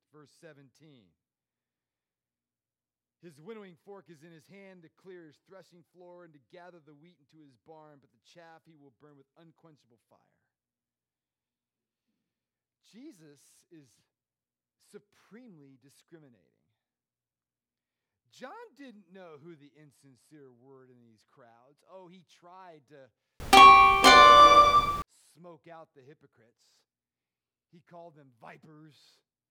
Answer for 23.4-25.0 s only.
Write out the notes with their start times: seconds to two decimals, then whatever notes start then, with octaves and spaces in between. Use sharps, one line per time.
23.53 G4 C#6
24.04 D5 F#5 C6 D6